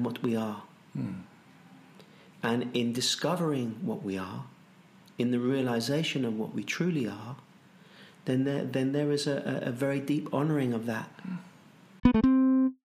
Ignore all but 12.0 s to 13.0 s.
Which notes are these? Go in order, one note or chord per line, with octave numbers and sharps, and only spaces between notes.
B3
A3
C4